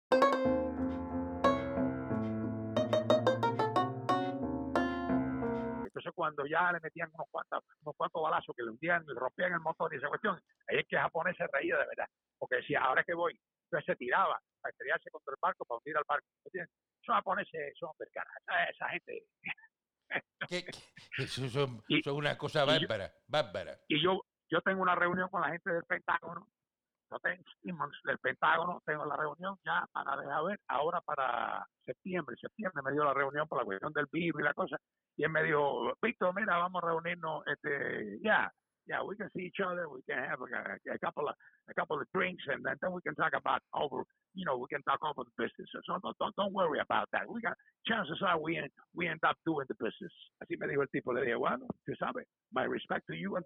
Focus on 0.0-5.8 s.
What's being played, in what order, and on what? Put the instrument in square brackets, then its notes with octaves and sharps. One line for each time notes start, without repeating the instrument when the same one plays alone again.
[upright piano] C4 [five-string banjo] C5
[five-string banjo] C#5
C5
[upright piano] D#2
F2
F2
[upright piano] C2 [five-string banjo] C#5
[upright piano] C2
A2
A2
[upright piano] A#2 [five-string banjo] D#5
[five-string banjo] D#5
[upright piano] A#2 [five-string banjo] D#5
[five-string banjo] C5
[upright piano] C3 [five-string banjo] A#4
[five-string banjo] A4
[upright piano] C3 [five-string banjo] F#4
[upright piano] C#4 [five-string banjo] F#4
[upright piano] D#2
[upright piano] C4 [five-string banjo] F4
[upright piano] C2
A#3